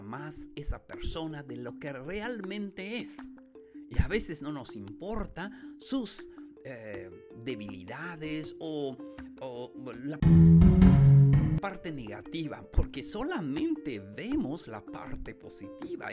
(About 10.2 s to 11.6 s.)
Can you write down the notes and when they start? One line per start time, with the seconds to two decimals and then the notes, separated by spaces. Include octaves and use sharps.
10.22 E2
10.61 F#3
10.82 C#3
11.33 D#2